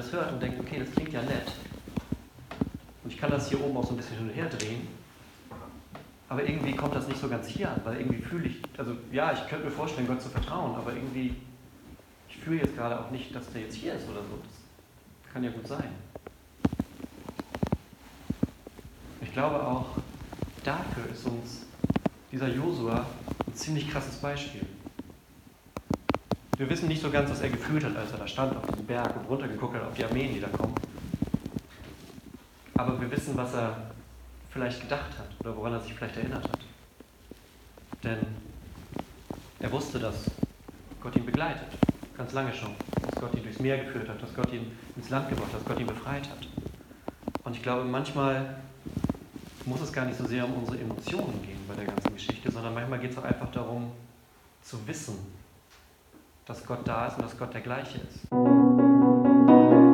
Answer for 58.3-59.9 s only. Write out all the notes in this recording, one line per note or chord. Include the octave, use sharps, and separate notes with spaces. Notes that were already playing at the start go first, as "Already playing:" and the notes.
B2 B3
A#3 C#4
B2 B3
A#3 C#4
B2
B3
A#3
B2 C#4
A#3
B3 D#4
B2
A#3 C#4 F4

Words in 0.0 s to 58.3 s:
das hört und denkt, okay, das klingt ja nett. Ich kann das hier oben auch so ein bisschen hin und her drehen. Aber irgendwie kommt das nicht so ganz hier an, weil irgendwie fühle ich, also ja, ich könnte mir vorstellen, Gott zu vertrauen, aber irgendwie, ich fühle jetzt gerade auch nicht, dass der jetzt hier ist oder so. Das kann ja gut sein. Ich glaube auch, dafür ist uns dieser Josua ziemlich krasses Beispiel. Wir wissen nicht so ganz, was er gefühlt hat, als er da stand auf diesem Berg und runtergeguckt hat auf die Armeen, die da kommen. Aber wir wissen, was er vielleicht gedacht hat oder woran er sich vielleicht erinnert hat. Denn er wusste, dass Gott ihn begleitet, ganz lange schon. Dass Gott ihn durchs Meer geführt hat, dass Gott ihn ins Land gebracht hat, dass Gott ihn befreit hat. Und ich glaube, manchmal muss es gar nicht so sehr um unsere Emotionen gehen bei der ganzen Geschichte, sondern manchmal geht es auch einfach darum, zu wissen, dass Gott da ist und dass Gott der gleiche ist.